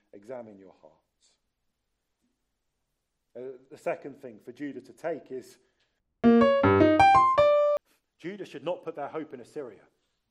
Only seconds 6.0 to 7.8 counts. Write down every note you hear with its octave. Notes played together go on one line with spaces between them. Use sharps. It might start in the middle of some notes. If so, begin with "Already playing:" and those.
A#3
C#5
G2
D#4
G5
C6
D5